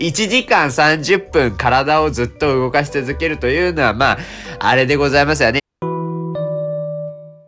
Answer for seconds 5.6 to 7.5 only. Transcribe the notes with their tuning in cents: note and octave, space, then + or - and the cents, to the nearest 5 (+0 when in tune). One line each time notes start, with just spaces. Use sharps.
E3 +0 F#4 +5 B5 +0
D#3 +0 D5 +0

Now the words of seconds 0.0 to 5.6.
1時間30分体をずっと動かし続けるというのは、まあ、あれでございますよね。